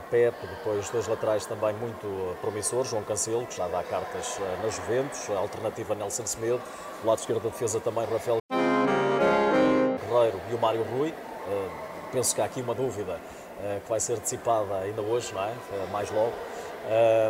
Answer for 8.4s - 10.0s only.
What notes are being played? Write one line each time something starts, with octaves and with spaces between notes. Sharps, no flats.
C#3 F3 G#3 C4
C#3 G3 A#3
F3 G#3 C#4
C3 D#3 G3 C4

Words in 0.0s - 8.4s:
Pepe, depois dois laterais também muito promissores, João Cancelo, que já dá cartas uh, na Juventus, a alternativa Nelson Semedo, do lado esquerdo da defesa também Rafael